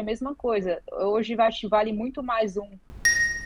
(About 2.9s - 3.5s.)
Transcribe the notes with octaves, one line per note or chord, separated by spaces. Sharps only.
A#6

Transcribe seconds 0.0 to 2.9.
mesma coisa. Hoje vale muito mais um